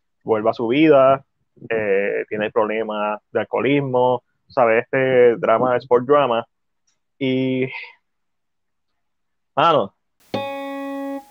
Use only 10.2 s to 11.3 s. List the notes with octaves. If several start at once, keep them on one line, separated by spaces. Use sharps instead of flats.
C#4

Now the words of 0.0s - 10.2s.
vuelve a su vida, eh, tiene problemas de alcoholismo, ¿sabes? Este drama, sport drama. Y, mano,